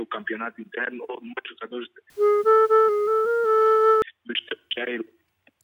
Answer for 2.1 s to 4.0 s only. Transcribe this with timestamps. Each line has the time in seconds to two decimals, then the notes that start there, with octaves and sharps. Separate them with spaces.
2.18 G#4
2.45 A4
2.69 A4
2.89 G#4
3.07 A4
3.26 A#4
3.45 A4